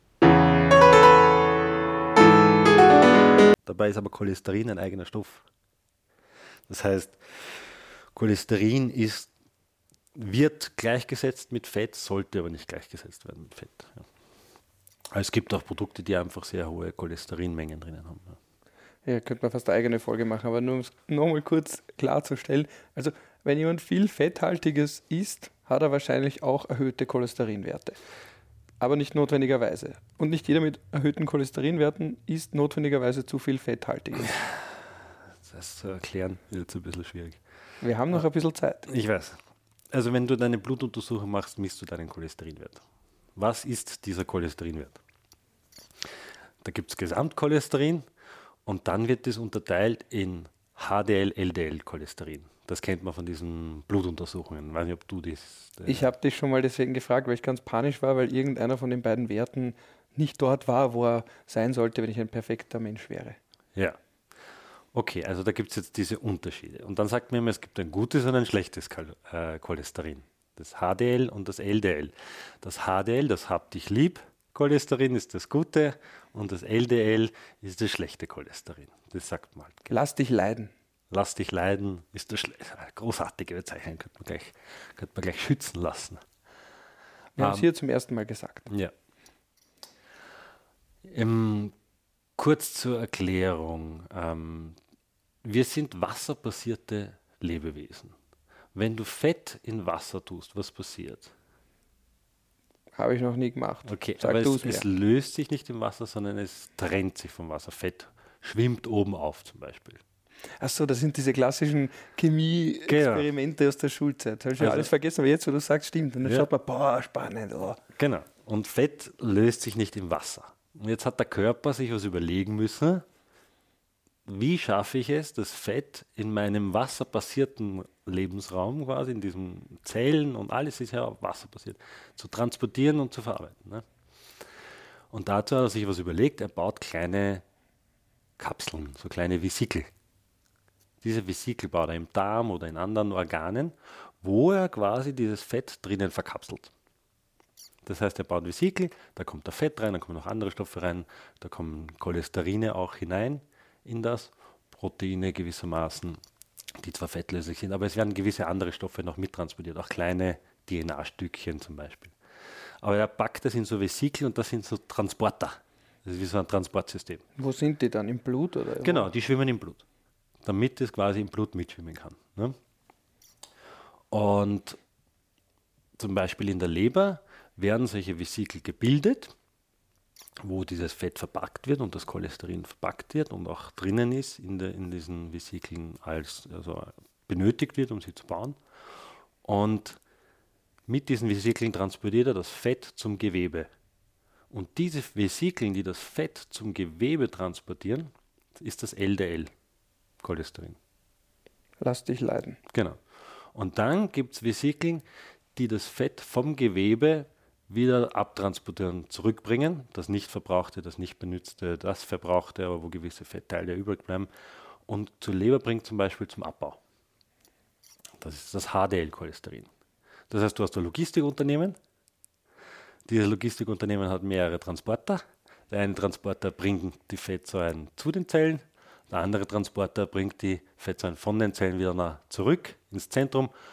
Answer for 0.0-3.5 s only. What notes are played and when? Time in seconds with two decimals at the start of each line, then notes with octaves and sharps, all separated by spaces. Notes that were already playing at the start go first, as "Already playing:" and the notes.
0.22 E2 C#3 E3
0.71 C#5
0.81 B4
0.93 A4
1.03 B4
2.16 G#2 E3 A4
2.65 G#4
2.78 F#4
2.90 D4
3.02 B3
3.14 G#3
3.38 G#3